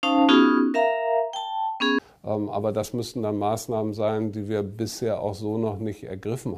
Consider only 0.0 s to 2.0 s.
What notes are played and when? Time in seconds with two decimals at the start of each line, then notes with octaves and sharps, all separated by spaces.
0.03 C#4 D#4 C5 F5 A5
0.29 B3 C#4 D#4 F4 F#4 G#4
0.74 A#4 E5 F5 A#5
1.33 G5 A5
1.80 B3 C#4 G#4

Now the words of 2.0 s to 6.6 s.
Ähm, aber das müssten dann Maßnahmen sein, die wir bisher auch so noch nicht ergriffen